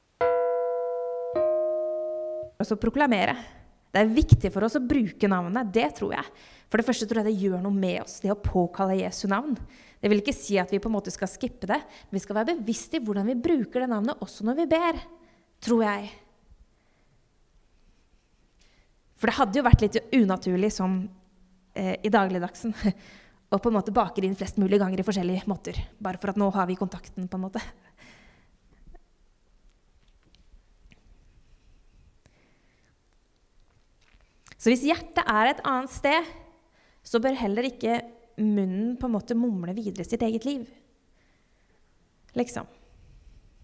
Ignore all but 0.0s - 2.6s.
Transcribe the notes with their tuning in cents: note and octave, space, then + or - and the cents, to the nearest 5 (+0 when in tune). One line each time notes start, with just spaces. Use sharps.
B4 +0 F5 -45
F4 +0 D#5 +0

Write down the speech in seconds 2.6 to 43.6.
oss å proklamere. Det er viktig for oss å bruke navnet. Det tror jeg. For det første tror jeg det gjør noe med oss, det å påkalle Jesu navn. Det vil ikke si at vi på en måte skal skippe det, men vi skal være bevisst i hvordan vi bruker det navnet også når vi ber. Tror jeg. For det hadde jo vært litt unaturlig sånn eh, i dagligdagsen å på en måte bake inn flest mulig ganger i forskjellige måter. Bare for at nå har vi kontakten, på en måte. Så hvis hjertet er et annet sted, så bør heller ikke munnen på en måte mumle videre sitt eget liv. Liksom.